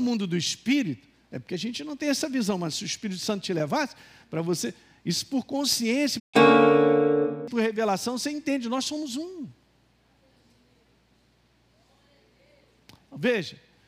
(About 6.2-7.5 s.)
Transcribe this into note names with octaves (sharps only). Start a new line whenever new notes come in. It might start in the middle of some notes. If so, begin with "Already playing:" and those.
D3 A#3 C#4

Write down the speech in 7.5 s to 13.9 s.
por revelação, você entende, nós somos um. Veja,